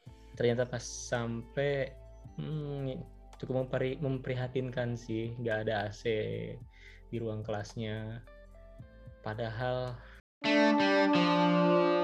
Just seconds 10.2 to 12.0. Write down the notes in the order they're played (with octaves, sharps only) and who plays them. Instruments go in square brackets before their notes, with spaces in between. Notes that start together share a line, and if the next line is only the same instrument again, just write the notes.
[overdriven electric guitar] A3 [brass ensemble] D4
[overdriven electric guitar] G3
F3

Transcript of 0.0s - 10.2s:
ternyata pas sampai hmm, cukup memperi- memprihatinkan sih nggak ada AC di ruang kelasnya. Padahal